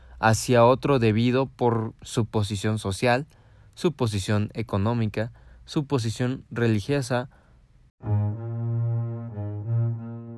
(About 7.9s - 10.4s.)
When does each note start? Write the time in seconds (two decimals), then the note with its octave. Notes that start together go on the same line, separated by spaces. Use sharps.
8.02 G#2
8.34 A#2
9.31 G#2
9.64 A#2
9.97 A#2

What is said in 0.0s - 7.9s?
hacia otro debido por su posición social, su posición económica, su posición religiosa,